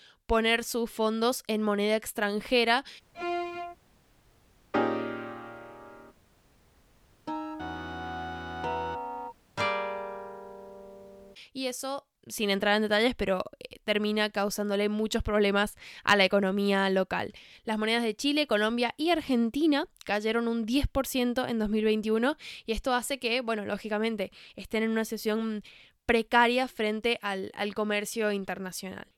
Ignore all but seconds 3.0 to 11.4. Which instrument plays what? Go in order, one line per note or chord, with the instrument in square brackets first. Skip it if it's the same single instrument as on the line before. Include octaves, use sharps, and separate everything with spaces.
[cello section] F4
[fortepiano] A#2 C#4 D#4 G4 G#4 D5
[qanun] D#4 G#5 [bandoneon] A#5 E6
[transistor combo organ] E2 F#4 F#5 [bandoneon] B3 C#4
[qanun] B4 E5 [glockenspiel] A#5
[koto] G3 A#3 G#4 D5